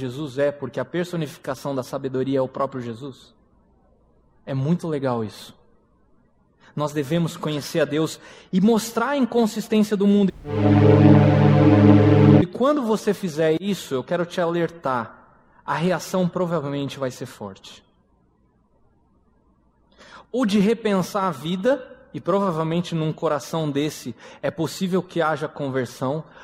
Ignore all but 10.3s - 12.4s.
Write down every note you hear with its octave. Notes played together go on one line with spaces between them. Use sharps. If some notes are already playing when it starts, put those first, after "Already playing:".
G#2 D3